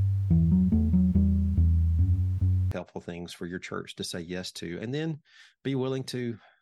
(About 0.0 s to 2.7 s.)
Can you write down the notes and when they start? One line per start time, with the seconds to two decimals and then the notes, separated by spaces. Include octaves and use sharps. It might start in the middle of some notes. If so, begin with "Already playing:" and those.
Already playing: G2
0.30 E2 E3
0.51 F#3
0.72 E2 A3
0.93 F#3
1.14 E2 G3
1.57 E2
1.99 F#2
2.41 F#2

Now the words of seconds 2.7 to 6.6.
helpful things for your church to say yes to? And then be willing to